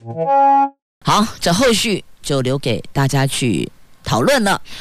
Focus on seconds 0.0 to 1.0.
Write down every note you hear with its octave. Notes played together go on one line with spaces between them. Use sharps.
A#2
E3
C#4